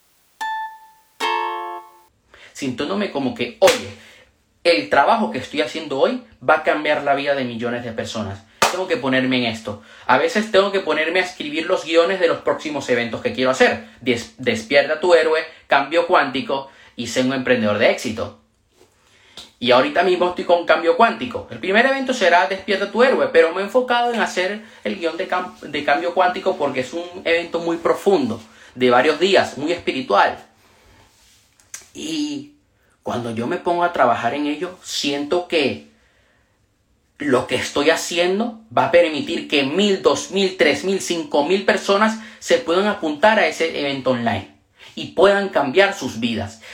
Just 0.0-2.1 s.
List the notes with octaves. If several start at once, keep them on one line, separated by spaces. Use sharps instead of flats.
A5
F4 A4 C#5 A#5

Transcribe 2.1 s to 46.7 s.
sintiéndome como que, oye, el trabajo que estoy haciendo hoy va a cambiar la vida de millones de personas. Tengo que ponerme en esto. A veces tengo que ponerme a escribir los guiones de los próximos eventos que quiero hacer. despierta tu héroe, cambio cuántico y sé un emprendedor de éxito. Y ahorita mismo estoy con cambio cuántico. El primer evento será Despierta tu héroe, pero me he enfocado en hacer el guion de, de cambio cuántico porque es un evento muy profundo de varios días, muy espiritual. Y cuando yo me pongo a trabajar en ello, siento que lo que estoy haciendo va a permitir que mil, dos mil, tres mil, cinco mil personas se puedan apuntar a ese evento online y puedan cambiar sus vidas.